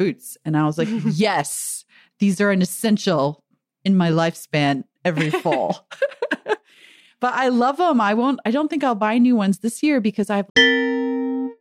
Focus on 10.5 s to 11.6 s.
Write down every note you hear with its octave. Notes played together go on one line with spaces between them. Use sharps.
C4 A#4 A6 B6 G7